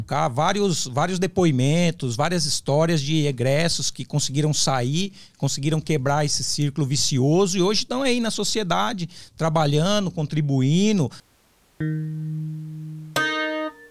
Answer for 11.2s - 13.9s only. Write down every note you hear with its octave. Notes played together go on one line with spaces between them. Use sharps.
D#3
D#4 A#4 A6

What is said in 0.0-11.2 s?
cá vários, vários depoimentos, várias histórias de egressos que conseguiram sair, conseguiram quebrar esse círculo vicioso e hoje estão aí na sociedade, trabalhando, contribuindo.